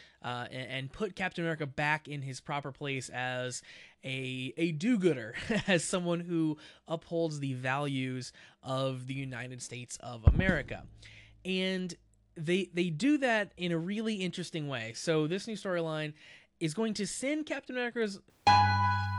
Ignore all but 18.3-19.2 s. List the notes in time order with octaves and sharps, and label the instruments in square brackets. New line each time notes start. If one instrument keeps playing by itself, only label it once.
[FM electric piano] G2 B5 F#6 [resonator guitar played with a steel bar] G#5